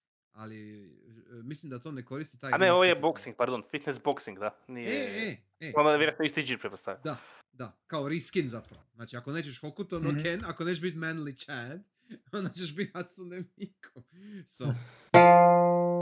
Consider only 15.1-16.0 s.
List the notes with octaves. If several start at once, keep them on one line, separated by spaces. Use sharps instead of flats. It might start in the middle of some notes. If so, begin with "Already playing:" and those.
F3 F4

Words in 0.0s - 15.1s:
Ali e, mislim da to ne koristi taj A ne, ovo je boxing, pardon, fitness boxing, da. Nije... E, e, e. Onda je vjerojatno isti džir pretpostavlja. Da, da, kao reskin zapravo. Znači, ako nećeš Hokuto no Mhm. Ken, ako nećeš biti Manly Chad, onda ćeš biti Hatsune Miku. So,